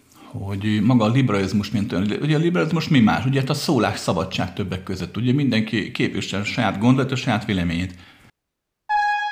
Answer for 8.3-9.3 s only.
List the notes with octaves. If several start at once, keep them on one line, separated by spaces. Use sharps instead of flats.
G#5